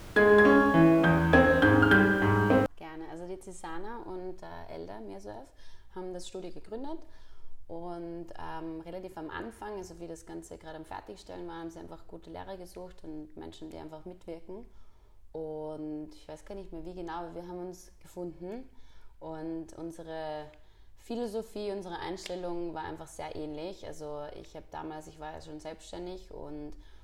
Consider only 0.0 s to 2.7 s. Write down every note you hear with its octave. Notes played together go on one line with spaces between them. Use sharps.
G#3 G#6
G#6
C#4
E3
E2 G6
C4 G#6
G#2 G6
F6
G3 G6
G#2
C4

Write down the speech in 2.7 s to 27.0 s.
Gerne. Also die Cesana und äh, Elda Mirsev haben das Studio gegründet und ähm, relativ am Anfang, also wie das Ganze gerade am Fertigstellen war, haben sie einfach gute Lehrer gesucht und Menschen, die einfach mitwirken. Und ich weiß gar nicht mehr wie genau, aber wir haben uns gefunden und unsere Philosophie, unsere Einstellung war einfach sehr ähnlich. Also ich habe damals, ich war ja schon selbstständig und